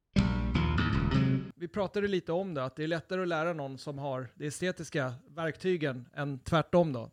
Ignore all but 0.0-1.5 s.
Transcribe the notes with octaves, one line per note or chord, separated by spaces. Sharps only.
A#1 D#2 G3
A#1 D#2 F3
D#2 A2
D#1 C#2
C3 F#3 G#3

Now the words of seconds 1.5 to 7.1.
Vi pratade lite om det, att det är lättare att lära någon som har de estetiska verktygen än tvärtom då.